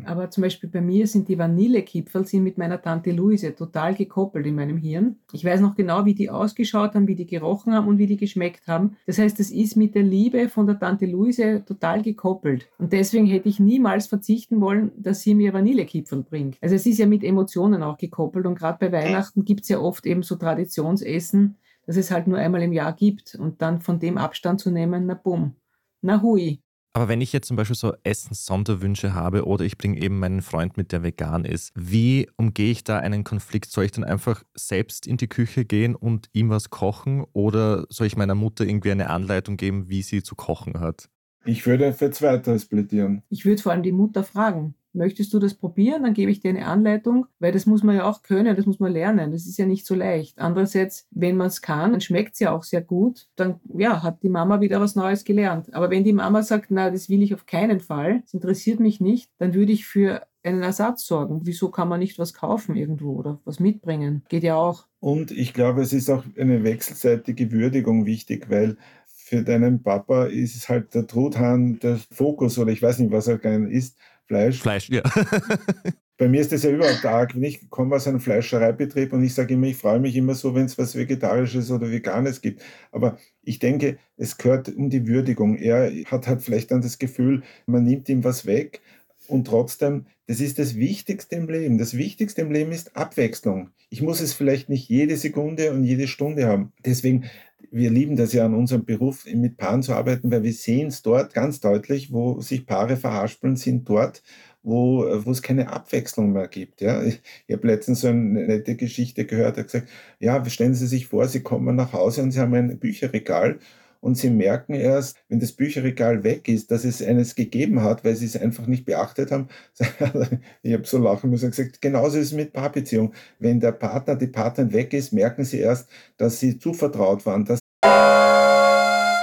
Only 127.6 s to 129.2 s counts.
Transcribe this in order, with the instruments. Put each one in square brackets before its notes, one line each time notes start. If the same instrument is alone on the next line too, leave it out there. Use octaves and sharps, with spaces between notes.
[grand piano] G#3 G#4 B4 [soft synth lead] C#5 [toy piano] E5 G5 B5 [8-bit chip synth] F5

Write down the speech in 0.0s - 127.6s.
Aber zum Beispiel bei mir sind die Vanillekipferl sind mit meiner Tante Luise total gekoppelt in meinem Hirn. Ich weiß noch genau, wie die ausgeschaut haben, wie die gerochen haben und wie die geschmeckt haben. Das heißt, es ist mit der Liebe von der Tante Luise total gekoppelt. Und deswegen hätte ich niemals verzichten wollen, dass sie mir Vanillekipferl bringt. Also es ist ja mit Emotionen auch gekoppelt und gerade bei Weihnachten gibt es ja oft eben so Traditionsessen, dass es halt nur einmal im Jahr gibt und dann von dem Abstand zu nehmen, na bumm, na hui. Aber wenn ich jetzt zum Beispiel so Essens-Sonderwünsche habe oder ich bringe eben meinen Freund mit, der vegan ist, wie umgehe ich da einen Konflikt? Soll ich dann einfach selbst in die Küche gehen und ihm was kochen oder soll ich meiner Mutter irgendwie eine Anleitung geben, wie sie zu kochen hat? Ich würde für Zweiteres plädieren. Ich würde vor allem die Mutter fragen. Möchtest du das probieren? Dann gebe ich dir eine Anleitung, weil das muss man ja auch können, das muss man lernen. Das ist ja nicht so leicht. Andererseits, wenn man es kann, dann schmeckt es ja auch sehr gut. Dann ja, hat die Mama wieder was Neues gelernt. Aber wenn die Mama sagt, na, das will ich auf keinen Fall, das interessiert mich nicht, dann würde ich für einen Ersatz sorgen. Wieso kann man nicht was kaufen irgendwo oder was mitbringen? Geht ja auch. Und ich glaube, es ist auch eine wechselseitige Würdigung wichtig, weil für deinen Papa ist es halt der Truthahn der Fokus oder ich weiß nicht, was er gerne isst. Fleisch. Fleisch, ja. Bei mir ist das ja überhaupt arg. Wenn ich komme aus einem Fleischereibetrieb und ich sage immer, ich freue mich immer so, wenn es was Vegetarisches oder Veganes gibt. Aber ich denke, es gehört um die Würdigung. Er hat halt vielleicht dann das Gefühl, man nimmt ihm was weg. Und trotzdem, das ist das Wichtigste im Leben. Das Wichtigste im Leben ist Abwechslung. Ich muss es vielleicht nicht jede Sekunde und jede Stunde haben. Deswegen, wir lieben das ja an unserem Beruf, mit Paaren zu arbeiten, weil wir sehen es dort ganz deutlich, wo sich Paare verhaspeln, sind dort, wo, wo es keine Abwechslung mehr gibt. Ja. Ich, habe letztens so eine nette Geschichte gehört, er hat gesagt, ja, stellen Sie sich vor, Sie kommen nach Hause und Sie haben ein Bücherregal und sie merken erst, wenn das Bücherregal weg ist, dass es eines gegeben hat, weil sie es einfach nicht beachtet haben. ich habe so lachen müssen und gesagt, genauso ist es mit Paarbeziehung. Wenn der Partner, die Partnerin weg ist, merken sie erst, dass sie zuvertraut waren, dass